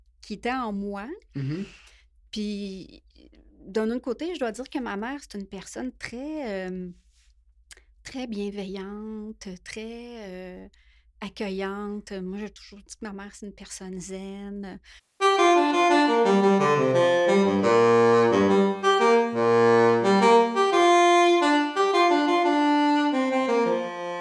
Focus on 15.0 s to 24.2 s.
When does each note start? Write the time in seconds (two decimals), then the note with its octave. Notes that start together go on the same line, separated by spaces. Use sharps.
15.21 G4
15.38 F4
15.56 D4
15.72 F4
15.90 D4
16.08 A#3
16.24 G3
16.42 G3
16.59 D3
16.76 C3
16.94 F3
17.27 G3
17.45 G2
17.62 A#2
18.31 G2
18.49 G3
18.83 G4
19.00 A#3
19.34 A#2
20.03 G3
20.21 A#3
20.55 G4
20.72 F4
21.42 D4
21.76 G4
21.93 F4
22.10 D4
22.27 F4
22.45 D4
23.13 C4
23.31 C4
23.48 A#3
23.65 F3